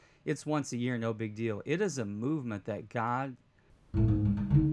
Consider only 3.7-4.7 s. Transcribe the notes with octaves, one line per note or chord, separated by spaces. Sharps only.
A2 A3
G#2
G3
G3
D3 D#4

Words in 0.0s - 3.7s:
it's once a year, no big deal. It is a movement that God